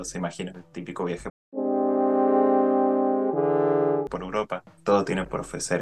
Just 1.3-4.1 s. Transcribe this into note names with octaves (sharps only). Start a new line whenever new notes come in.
G#3 C4 D4 G4 G#4
D3 E3 G4 G#4